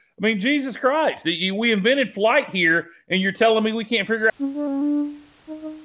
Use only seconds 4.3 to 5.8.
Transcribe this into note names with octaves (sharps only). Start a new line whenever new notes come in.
C#4
D4
C#4
D4
D#4
D#4